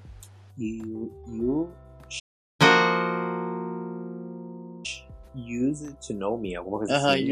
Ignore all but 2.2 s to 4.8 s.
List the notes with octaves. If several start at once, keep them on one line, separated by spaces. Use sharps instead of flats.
F3 A#3 F#4 D#5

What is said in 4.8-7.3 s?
Use It to Know Me, alguma coisa Aham, assim.